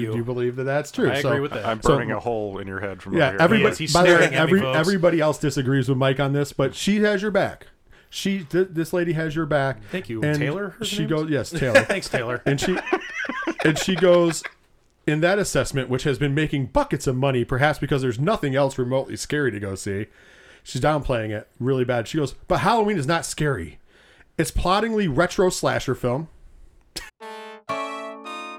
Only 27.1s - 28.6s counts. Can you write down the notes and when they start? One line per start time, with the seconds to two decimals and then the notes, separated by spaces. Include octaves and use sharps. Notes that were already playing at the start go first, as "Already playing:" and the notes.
27.21 G#3 A3 A4
27.69 A3 C#4 D5 E5
28.25 D#4 F4 D#6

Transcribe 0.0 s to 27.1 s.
you. Do you believe that that's true? I So- agree with that. I'm So- burning a hole in your head from Yeah, over here. everybody. is. He's by the way, staring at me, every, folks. everybody else disagrees with Mike on this, but she has your back. She, th- this lady has your back. Thank you. And Taylor, She goes, yes, Taylor. Thanks, Taylor. and she, and she goes, in that assessment, which has been making buckets of money, perhaps because there's nothing else remotely scary to go see. She's downplaying it really bad. She goes, but Halloween is not scary. It's plottingly retro slasher film.